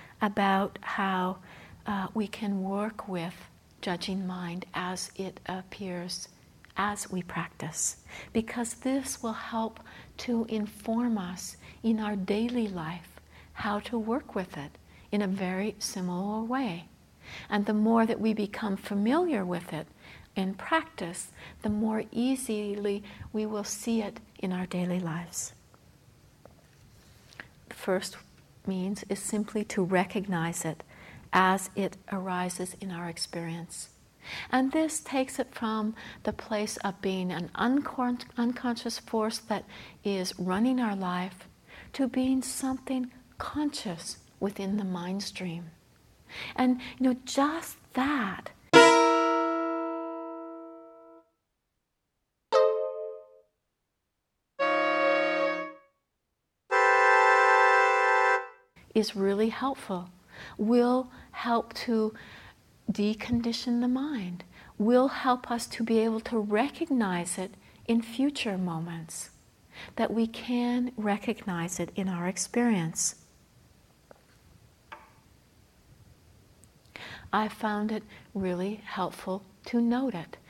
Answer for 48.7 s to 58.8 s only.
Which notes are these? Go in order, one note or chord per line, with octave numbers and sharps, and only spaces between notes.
E4 A#4
A4 C5 D#5
F3 D#4 C#5
G4 A4 B4 C5 A5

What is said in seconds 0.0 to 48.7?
about how uh, we can work with judging mind as it appears as we practice, because this will help to inform us in our daily life how to work with it in a very similar way. And the more that we become familiar with it in practice, the more easily we will see it in our daily lives. The first means is simply to recognize it as it arises in our experience. And this takes it from the place of being an uncon- unconscious force that is running our life to being something conscious within the mind stream. And you know, just that